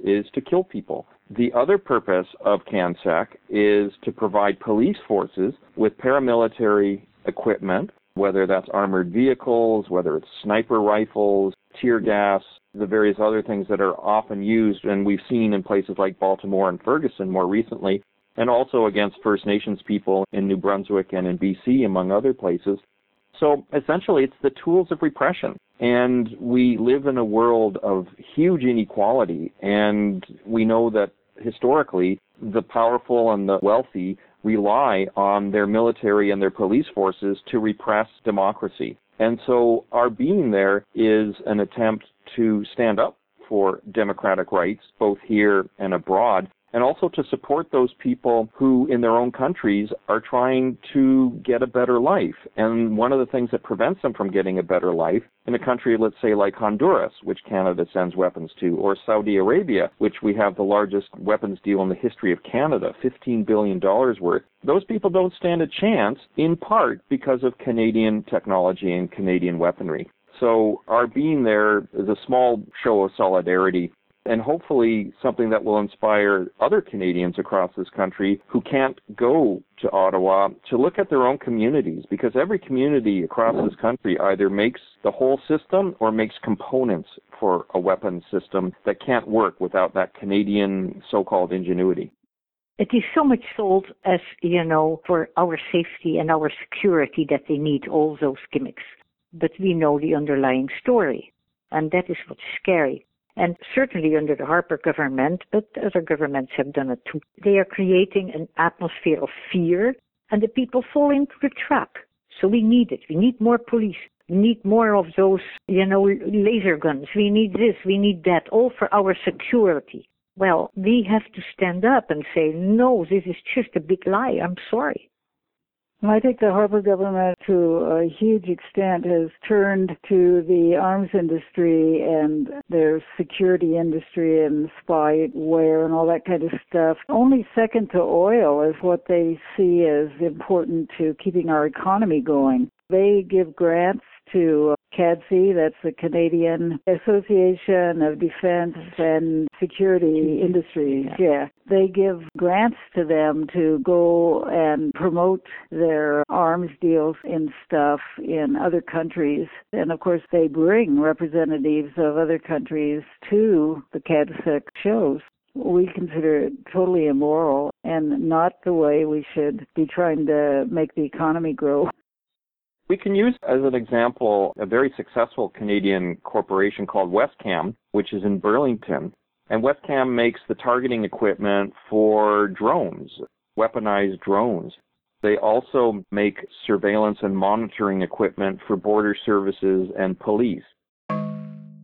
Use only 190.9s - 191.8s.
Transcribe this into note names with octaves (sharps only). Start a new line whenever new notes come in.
D#3 G#3 C#6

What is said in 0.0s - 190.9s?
is to kill people. The other purpose of CanSec is to provide police forces with paramilitary equipment, whether that's armored vehicles, whether it's sniper rifles, tear gas, the various other things that are often used, and we've seen in places like Baltimore and Ferguson more recently, and also against First Nations people in New Brunswick and in BC, among other places. So essentially, it's the tools of repression. And we live in a world of huge inequality, and we know that historically, the powerful and the wealthy rely on their military and their police forces to repress democracy. And so our being there is an attempt to stand up for democratic rights, both here and abroad, and also to support those people who in their own countries are trying to get a better life. And one of the things that prevents them from getting a better life in a country, let's say like Honduras, which Canada sends weapons to, or Saudi Arabia, which we have the largest weapons deal in the history of Canada, $15 billion worth, those people don't stand a chance in part because of Canadian technology and Canadian weaponry. So our being there is a small show of solidarity and hopefully something that will inspire other Canadians across this country who can't go to Ottawa to look at their own communities because every community across this country either makes the whole system or makes components for a weapons system that can't work without that Canadian so-called ingenuity. It is so much sold as, you know, for our safety and our security that they need all those gimmicks. But we know the underlying story. And that is what's scary. And certainly under the Harper government, but other governments have done it too. They are creating an atmosphere of fear and the people fall into the trap. So we need it. We need more police. We need more of those, you know, laser guns. We need this. We need that. All for our security. Well, we have to stand up and say, no, this is just a big lie. I'm sorry. I think the Harper government, to a huge extent, has turned to the arms industry and their security industry and spyware and all that kind of stuff. Only second to oil is what they see as important to keeping our economy going. They give grants to CADSI, that's the Canadian Association of Defense and Security Industries. Yeah. They give grants to them to go and promote their arms deals and stuff in other countries. And of course, they bring representatives of other countries to the CADSEC shows. We consider it totally immoral and not the way we should be trying to make the economy grow. We can use as an example a very successful Canadian corporation called Wescam, which is in Burlington. And Wescam makes the targeting equipment for drones, weaponized drones. They also make surveillance and monitoring equipment for border services and police.